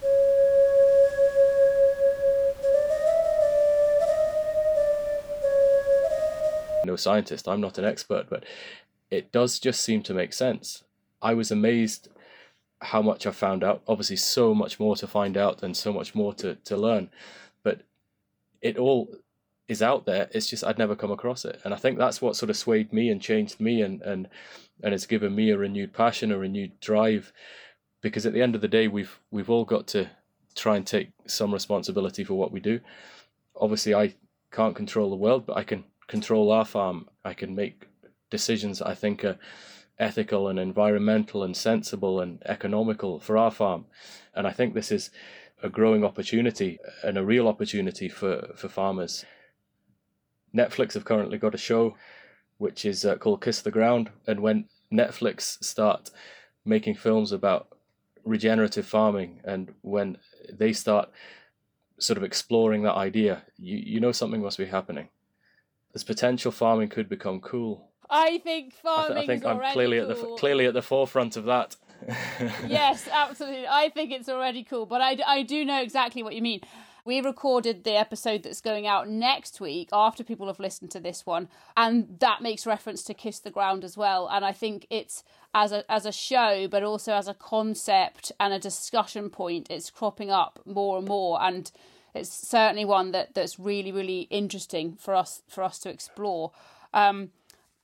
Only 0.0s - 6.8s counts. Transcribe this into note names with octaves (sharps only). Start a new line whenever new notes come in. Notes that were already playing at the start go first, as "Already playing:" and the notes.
C#5
C#5
D5
D#5
E5
D#5
D5
E5
D#5
D5
C#5
E5
D#5
D#5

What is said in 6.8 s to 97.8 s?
no scientist, I'm not an expert, but it does just seem to make sense. I was amazed how much I found out. Obviously, so much more to find out and so much more to, to learn. But it all is out there. It's just I'd never come across it. And I think that's what sort of swayed me and changed me and, and, and it's given me a renewed passion, a renewed drive. Because at the end of the day, we've we've all got to try and take some responsibility for what we do. Obviously, I can't control the world, but I can control our farm. I can make decisions I think are ethical and environmental and sensible and economical for our farm. And I think this is a growing opportunity and a real opportunity for, for farmers. Netflix have currently got a show which is uh, called Kiss the Ground. And when Netflix start making films about regenerative farming and when they start sort of exploring that idea, you, you know something must be happening. This potential farming could become cool I think farming. I, th- I think I'm clearly cool. at the clearly at the forefront of that. yes, absolutely. I think it's already cool, but I, I do know exactly what you mean. We recorded the episode that's going out next week after people have listened to this one, and that makes reference to Kiss the Ground as well. And I think it's as a as a show, but also as a concept and a discussion point, it's cropping up more and more, and it's certainly one that that's really really interesting for us for us to explore. Um,